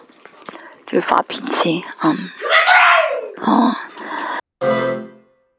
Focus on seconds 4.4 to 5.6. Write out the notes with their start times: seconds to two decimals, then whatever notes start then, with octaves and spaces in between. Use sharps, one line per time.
4.61 C3 F3 A3 C5
4.70 B4
4.77 A4 C5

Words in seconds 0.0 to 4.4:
就会发脾气啊啊